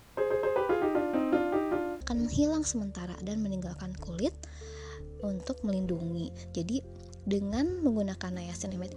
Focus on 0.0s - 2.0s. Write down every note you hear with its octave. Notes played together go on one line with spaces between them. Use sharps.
G#4 C5
G#4 C5
G#4 C5
G4 B4
F4 G#4
D#4 G4
D4 F4
C4 D#4
D4 F4
D#4 G4
D4 F4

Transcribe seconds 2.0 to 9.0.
akan menghilang sementara dan meninggalkan kulit untuk melindungi. Jadi, dengan menggunakan niacinamide